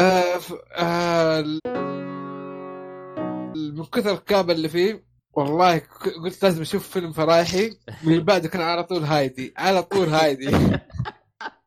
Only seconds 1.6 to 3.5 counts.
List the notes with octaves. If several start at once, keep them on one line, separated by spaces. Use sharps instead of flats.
B3
C#3 F#3 C#4
B2 F#3 D#4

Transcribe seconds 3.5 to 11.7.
من كثر الكابه اللي فيه والله قلت لازم أشوف فيلم فرايحي واللي بعده كان على طول هايدي على طول هايدي.